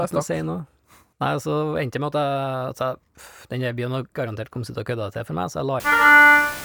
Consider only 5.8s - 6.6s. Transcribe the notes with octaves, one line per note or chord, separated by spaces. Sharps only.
D4
A#4
D4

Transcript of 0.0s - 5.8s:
si noe. Nei, så endte det med at jeg, at jeg Den byen har garantert kommet til å kødde til for meg, så jeg la